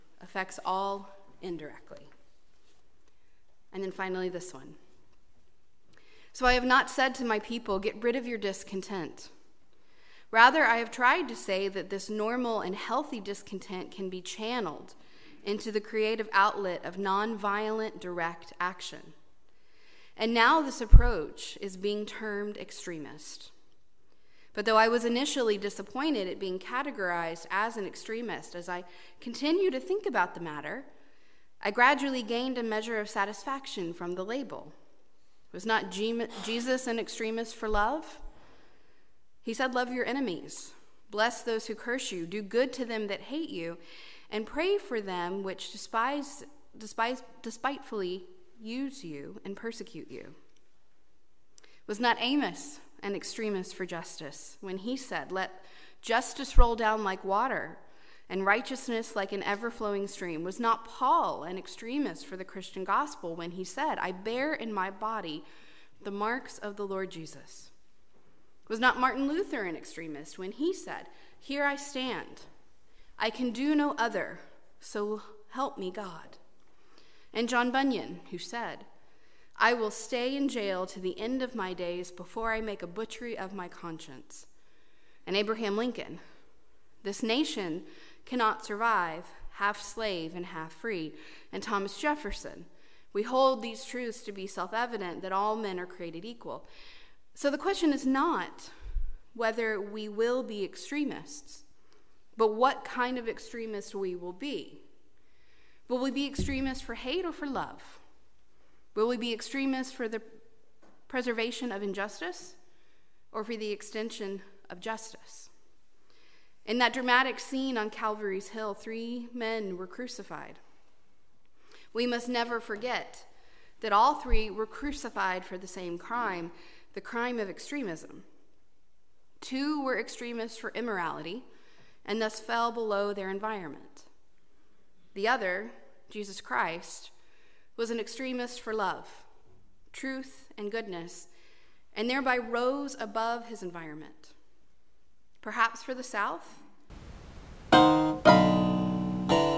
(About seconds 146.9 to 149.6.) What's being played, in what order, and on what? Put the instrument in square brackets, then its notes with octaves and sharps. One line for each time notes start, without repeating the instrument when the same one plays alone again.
[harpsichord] D#3 D#4 F5 [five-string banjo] C5 F#5
[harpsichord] B1 D3 [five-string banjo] D#5 F5 B5
[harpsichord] D3 E3 A#5